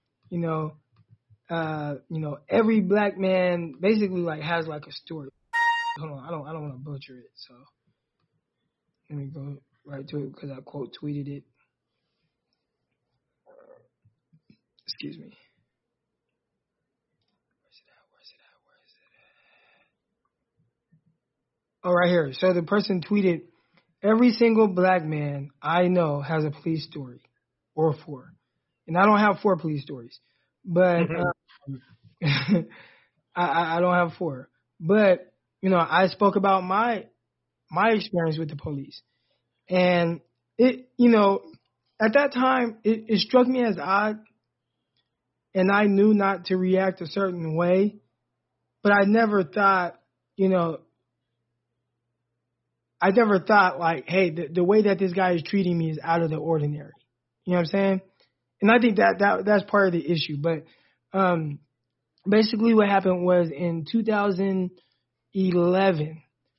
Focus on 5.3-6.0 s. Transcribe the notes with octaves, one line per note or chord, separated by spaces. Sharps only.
A#5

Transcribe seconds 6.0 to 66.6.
Hold on, I don't I don't want to butcher it, so let me go right to it because I quote tweeted it. Excuse me. Oh, right here. So the person tweeted, "Every single black man I know has a police story, or four, and I don't have four police stories, but um, I, I don't have four. But you know, I spoke about my my experience with the police, and it, you know, at that time it, it struck me as odd and I knew not to react a certain way, but I never thought, you know, I never thought like, hey, the, the way that this guy is treating me is out of the ordinary. You know what I'm saying? And I think that that that's part of the issue. But um, basically, what happened was in 2011,